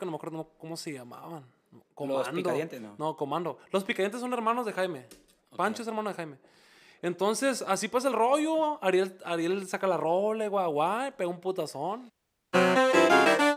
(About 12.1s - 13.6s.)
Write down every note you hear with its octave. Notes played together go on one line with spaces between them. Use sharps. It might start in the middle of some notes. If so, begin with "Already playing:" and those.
C3 F#3
C4
G2 F3 C4 E4
F2 C#3 G#3 F4 F#4 F5
D#3 G3 D4 E4 C5
D4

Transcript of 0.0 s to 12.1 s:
que no me acuerdo cómo se llamaban. Comando. Picadientes, ¿no? No, Comando. Los Picadientes son hermanos de Jaime. Pancho es hermano de Jaime. Entonces, así pasa el rollo. Ariel, Ariel saca la rola, guay, guay, pega un putazón.